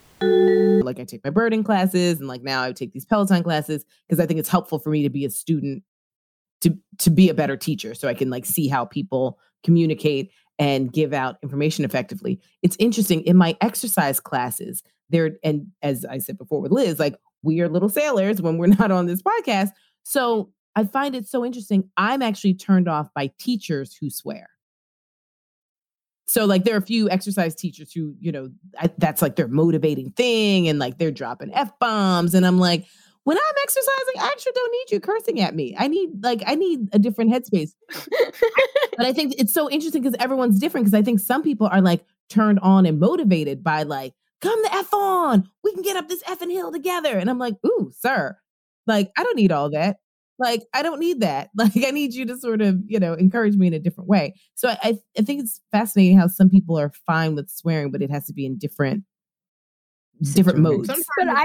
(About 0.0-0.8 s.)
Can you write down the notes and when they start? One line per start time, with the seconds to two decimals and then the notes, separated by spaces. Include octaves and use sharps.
0.21 G3 F#4 A4
0.48 G3